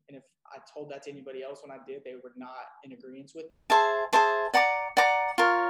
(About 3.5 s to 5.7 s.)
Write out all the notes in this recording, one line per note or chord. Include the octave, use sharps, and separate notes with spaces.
G#4 C5 E5 A5
G#4 C5 E5 A5
D5 F#5 A#5 D6
D5 F#5 A#5 D6
F4 A#4 C#5